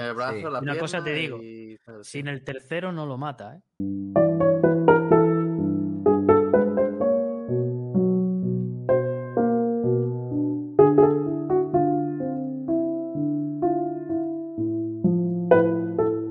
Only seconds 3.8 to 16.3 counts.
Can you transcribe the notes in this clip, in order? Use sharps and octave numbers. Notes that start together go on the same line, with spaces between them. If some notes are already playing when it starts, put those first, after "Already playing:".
Already playing: G2
E3 D5
C#5
E3 B4
A#4
E3 A4
G2
G2 G#4
A4
G#3 B4
C5
A#3 C#5
B2
F#3
B2
B2 C5
A#3
B2
D4
D3 G#4
G#4
A4
E4
F#4
D3 F4
C4
E4
D3
E4 F4
E4
A2
F3
A2 B4
A2 A4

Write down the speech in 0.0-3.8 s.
El brazo, Sí. la Una cosa te digo, y. Sin el tercero no lo mata, ¿eh?